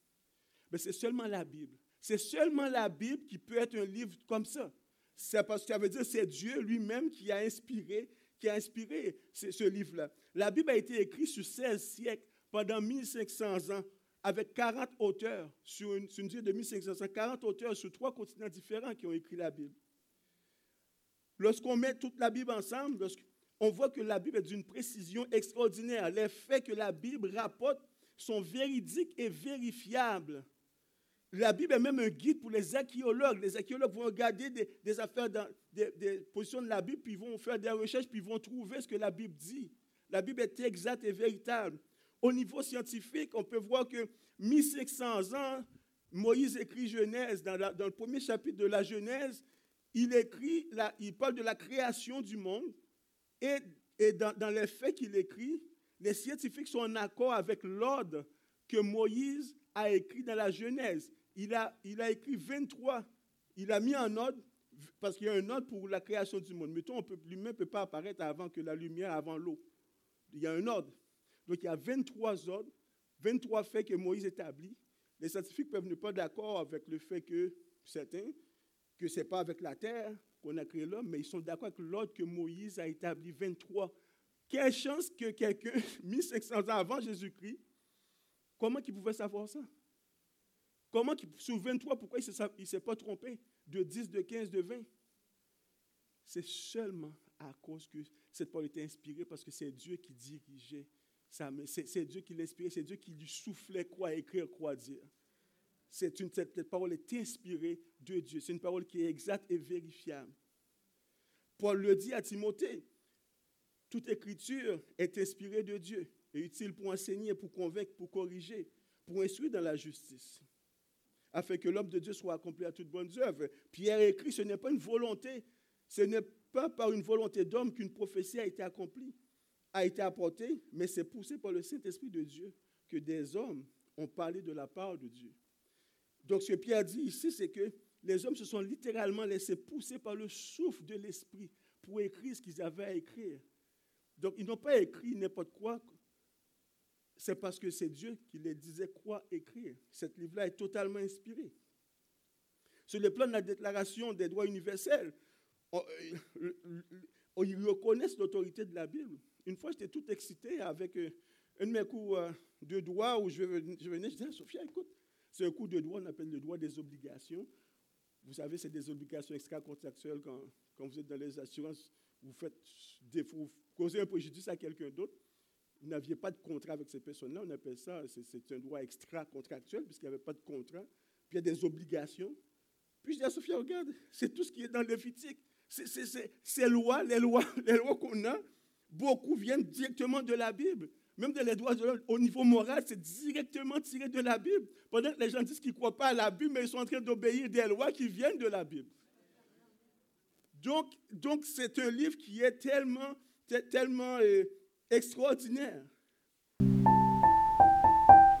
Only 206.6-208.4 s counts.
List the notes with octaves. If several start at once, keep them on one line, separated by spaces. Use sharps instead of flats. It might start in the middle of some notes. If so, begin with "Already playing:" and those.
Already playing: C3 G3
A5
A5
G5
A5
G5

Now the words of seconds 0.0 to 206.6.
Mais c'est seulement la Bible. C'est seulement la Bible qui peut être un livre comme ça c'est parce que ça veut dire c'est Dieu lui-même qui a inspiré, qui a inspiré ce, livre-là. La Bible a été écrite sur 16 siècles, pendant 1500 ans, avec 40 auteurs, sur une, sur durée de 1500 ans, 40 auteurs sur trois continents différents qui ont écrit la Bible. Lorsqu'on met toute la Bible ensemble, on voit que la Bible est d'une précision extraordinaire. Les faits que la Bible rapporte sont véridiques et vérifiables. La Bible est même un guide pour les archéologues. Les archéologues vont regarder des, affaires, dans, des, positions de la Bible, puis ils vont faire des recherches, puis ils vont trouver ce que la Bible dit. La Bible est exacte et véritable. Au niveau scientifique, on peut voir que 1500 ans, Moïse écrit Genèse. Dans, le premier chapitre de la Genèse, il écrit, il parle de la création du monde. Et, dans les faits qu'il écrit, les scientifiques sont en accord avec l'ordre que Moïse a écrit dans la Genèse il a, écrit 23 il a mis en ordre, parce qu'il y a un ordre pour la création du monde. Mettons, l'humain ne peut pas apparaître avant que la lumière, avant l'eau. Il y a un ordre. Donc il y a 23 ordres, 23 faits que Moïse établit. Les scientifiques peuvent ne pas d'accord avec le fait que certains, que ce n'est pas avec la terre qu'on a créé l'homme, mais ils sont d'accord avec l'ordre que Moïse a établi 23. Quelle chance que quelqu'un, 1500 ans avant Jésus-Christ, comment il pouvait savoir ça? Comment, sur 23, pourquoi il ne s'est pas trompé de 10, de 15, de 20? C'est seulement à cause que cette parole était inspirée parce que c'est Dieu qui dirigeait. C'est Dieu qui l'inspirait, c'est Dieu qui lui soufflait quoi écrire, quoi dire. C'est une, cette, parole est inspirée de Dieu. C'est une parole qui est exacte et vérifiable. Paul le dit à Timothée. Toute écriture est inspirée de Dieu et utile pour enseigner, pour convaincre, pour corriger, pour instruire dans la justice, afin que l'homme de Dieu soit accompli à toute bonne œuvre. Pierre écrit, ce n'est pas une volonté, ce n'est pas par une volonté d'homme qu'une prophétie a été accomplie, a été apportée, mais c'est poussé par le Saint-Esprit de Dieu que des hommes ont parlé de la part de Dieu. Donc ce que Pierre dit ici, c'est que les hommes se sont littéralement laissés pousser par le souffle de l'Esprit pour écrire ce qu'ils avaient à écrire. Donc ils n'ont pas écrit n'importe quoi. C'est parce que c'est Dieu qui les disait quoi écrire. Cet livre-là est totalement inspiré. Sur le plan de la déclaration des droits universels, euh, ils reconnaissent l'autorité de la Bible. Une fois, j'étais tout excité avec euh, un de mes coups euh, de doigts où je venais, je disais, Sophia, écoute, c'est un coup de droit, on appelle le droit des obligations. Vous savez, c'est des obligations extra-contractuelles quand, quand, vous êtes dans les assurances, vous faites vous causez un préjudice à quelqu'un d'autre. Vous n'aviez pas de contrat avec ces personnes-là, on appelle ça, c'est un droit extra-contractuel puisqu'il n'y avait pas de contrat. Puis il y a des obligations. Puis je dis à Sophia, regarde, c'est tout ce qui est dans Lévitique. Ces lois, les lois, les lois qu'on a, beaucoup viennent directement de la Bible. Même les droits de l'homme, au niveau moral, c'est directement tiré de la Bible. Pendant que les gens disent qu'ils ne croient pas à la Bible, mais ils sont en train d'obéir des lois qui viennent de la Bible. Donc, c'est un livre qui est tellement, tellement euh, extraordinaire.